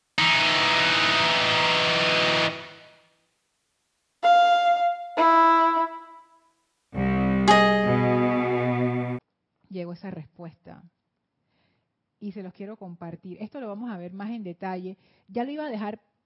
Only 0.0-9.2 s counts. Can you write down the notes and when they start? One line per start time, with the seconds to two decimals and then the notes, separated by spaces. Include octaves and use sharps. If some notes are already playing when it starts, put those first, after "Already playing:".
0.18 E3 D#4
4.23 F5
5.17 E4
6.94 C2
7.48 G#4 D#5
7.86 B2